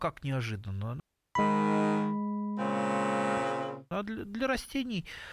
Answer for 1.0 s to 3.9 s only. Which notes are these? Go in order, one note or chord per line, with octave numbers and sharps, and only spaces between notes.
G#2 D#3 G#3 B5
A#2 C#3 C4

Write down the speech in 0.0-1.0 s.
как неожиданно.